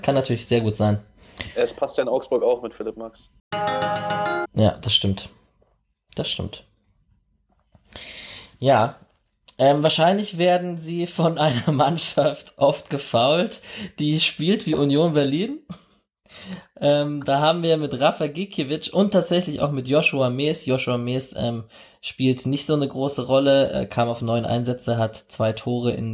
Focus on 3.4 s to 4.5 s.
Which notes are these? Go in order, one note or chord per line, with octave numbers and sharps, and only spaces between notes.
G#3
C4
G#3
G#3
G#3
F4